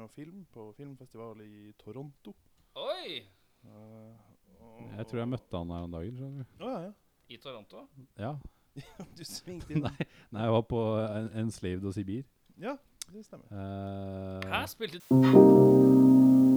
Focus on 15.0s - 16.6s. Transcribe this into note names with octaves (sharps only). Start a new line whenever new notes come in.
C3
G3 A#3 D#4 G4
C3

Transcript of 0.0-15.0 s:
noe film på filmfestival i Toronto. Oi! Uh, og- Jeg tror jeg møtte han her om dagen. skjønner du. Oh, ja, ja. I Toronto? Ja. Du svingte inn. Nei, nei, jeg var på en, Enslaved og Sibir. Ja, det stemmer. Eh, Hæ, spilte